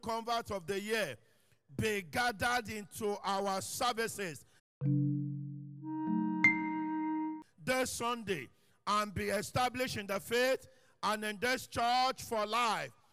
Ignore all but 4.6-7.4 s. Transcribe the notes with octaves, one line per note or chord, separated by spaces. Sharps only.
C#3 F#3 D4
D#4
F#3 A3
C7